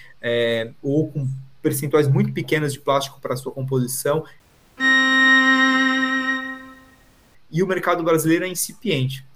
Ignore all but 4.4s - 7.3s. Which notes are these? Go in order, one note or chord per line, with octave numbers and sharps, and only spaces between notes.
C4 A#6